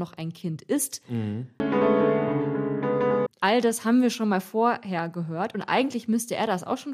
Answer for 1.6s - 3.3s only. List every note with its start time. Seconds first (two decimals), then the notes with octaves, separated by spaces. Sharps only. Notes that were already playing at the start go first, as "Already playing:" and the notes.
Already playing: D3 G#3 A3 C#4
1.72 G#3 B3
1.81 A3
2.00 D3 A3
2.27 C#3
2.55 G#3
2.82 G#3 B3
3.01 B3
3.10 G#3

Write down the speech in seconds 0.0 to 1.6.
noch ein Kind ist. Mhm.